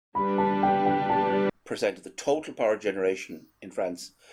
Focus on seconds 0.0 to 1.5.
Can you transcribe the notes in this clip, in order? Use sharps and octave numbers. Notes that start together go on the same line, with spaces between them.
G3 D4 G4 B4 B5
A5
G5
G5
A5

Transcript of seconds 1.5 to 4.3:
percent of the total power generation in France